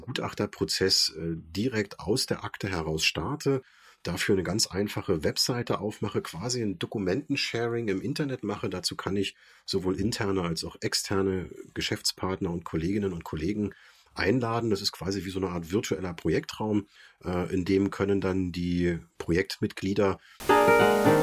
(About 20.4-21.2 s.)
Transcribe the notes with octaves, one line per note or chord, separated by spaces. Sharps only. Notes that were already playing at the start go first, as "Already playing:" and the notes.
A#3 D4 G#4 A#4
A#4
G#3 F5 F#5
D#3 C4 D4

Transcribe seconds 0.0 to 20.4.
Gutachterprozess äh, direkt aus der Akte heraus starte, dafür eine ganz einfache Webseite aufmache, quasi ein Dokumentensharing im Internet mache. Dazu kann ich sowohl interne als auch externe Geschäftspartner und Kolleginnen und Kollegen einladen. Das ist quasi wie so eine Art virtueller Projektraum, äh, in dem können dann die Projektmitglieder